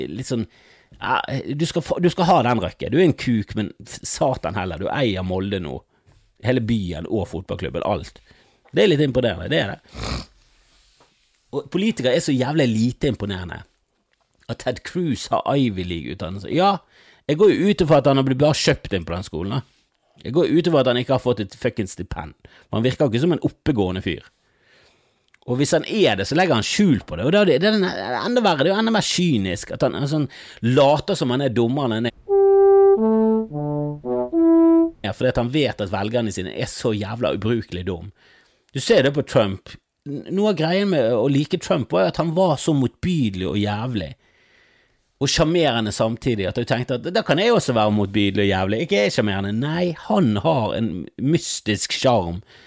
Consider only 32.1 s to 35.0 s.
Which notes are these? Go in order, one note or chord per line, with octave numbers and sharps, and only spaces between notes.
G4
A3
D3
B2
E4